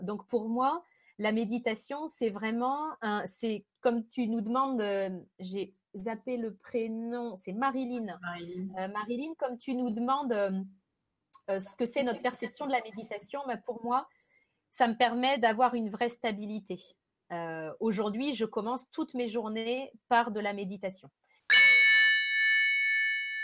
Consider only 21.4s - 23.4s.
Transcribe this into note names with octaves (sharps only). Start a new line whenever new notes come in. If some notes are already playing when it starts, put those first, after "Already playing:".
G#6 A6 C#7 F#7